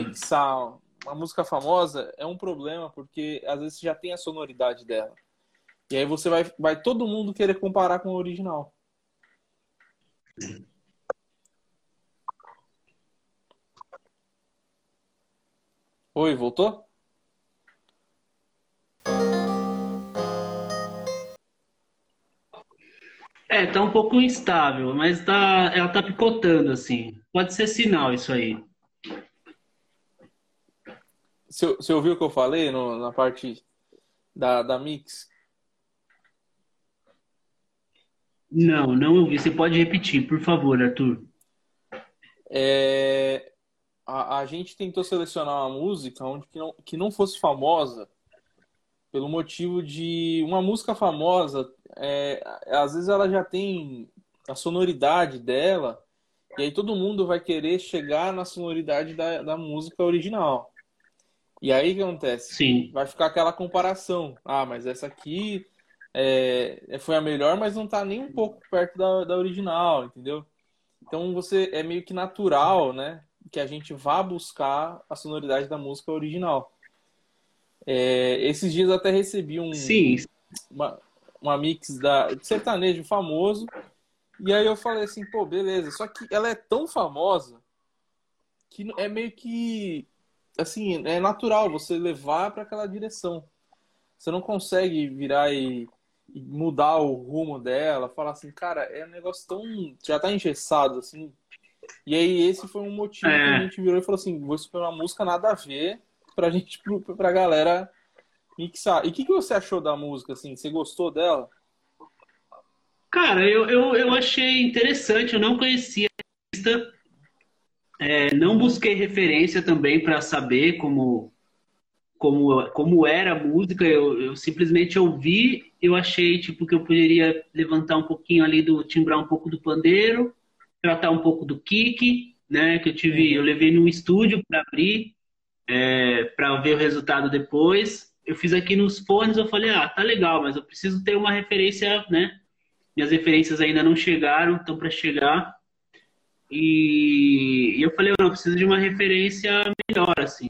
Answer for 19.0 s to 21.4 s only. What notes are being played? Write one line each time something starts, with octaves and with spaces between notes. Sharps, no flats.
C2 C3 D#3 C#5
A#4
F4
G4
G#2 F3 G#3
D#5
C5